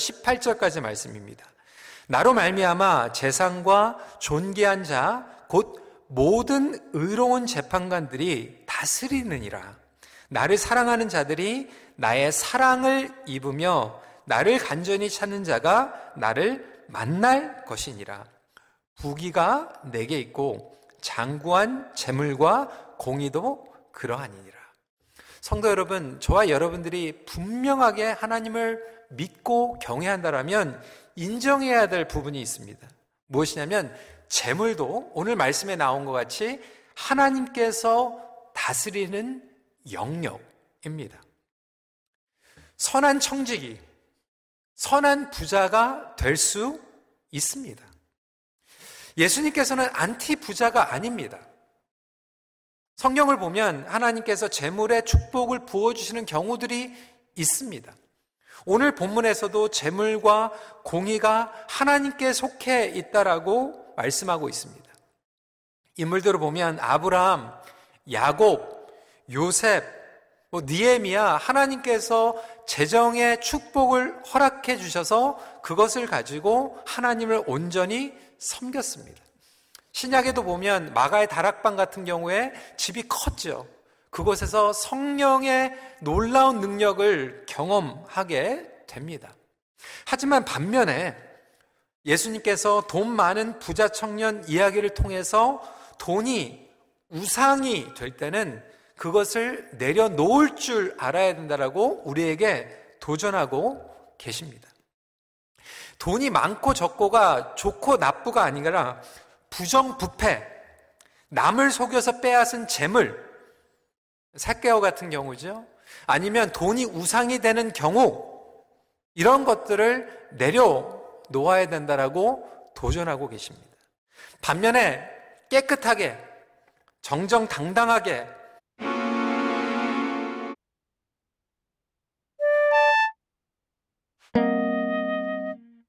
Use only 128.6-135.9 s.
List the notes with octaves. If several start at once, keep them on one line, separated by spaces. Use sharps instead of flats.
A#3 B3 C#4 F4 F#4 A4
D5
A5
G3 A#3 C4 D#5 F#5